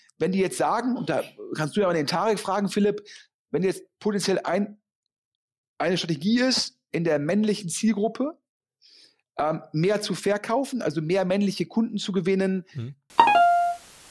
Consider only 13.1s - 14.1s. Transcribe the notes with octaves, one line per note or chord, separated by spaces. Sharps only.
A#5
G#5
F5